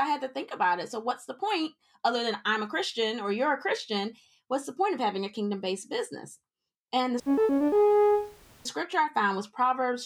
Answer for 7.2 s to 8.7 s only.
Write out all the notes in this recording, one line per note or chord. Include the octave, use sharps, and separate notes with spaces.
C#4
A4
C#4
D4
G#4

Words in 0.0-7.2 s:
I had to think about it. So, what's the point other than I'm a Christian or you're a Christian? What's the point of having a kingdom based business? And the